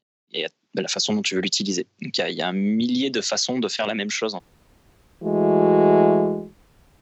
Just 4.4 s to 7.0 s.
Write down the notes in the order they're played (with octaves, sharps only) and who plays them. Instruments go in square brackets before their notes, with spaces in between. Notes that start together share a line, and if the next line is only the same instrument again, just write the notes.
[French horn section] E3 G#3 A3 F#4